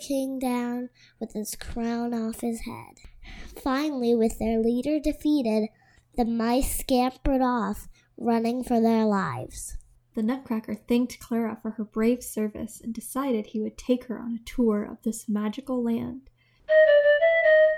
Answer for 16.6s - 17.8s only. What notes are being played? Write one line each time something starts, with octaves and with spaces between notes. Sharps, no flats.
D#5
D5
D5
E5
D#5